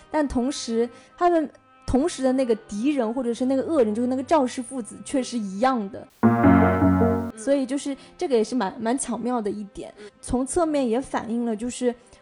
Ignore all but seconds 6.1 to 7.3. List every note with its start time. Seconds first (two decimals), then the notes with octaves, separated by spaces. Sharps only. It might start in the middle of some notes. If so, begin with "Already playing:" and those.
6.23 A#2
6.43 F#2
6.62 A#3
6.81 F#2
7.00 A#3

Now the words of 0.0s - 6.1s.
但同时，他们同时的那个敌人或者是那个恶人，就是那个赵氏父子，却是一样的。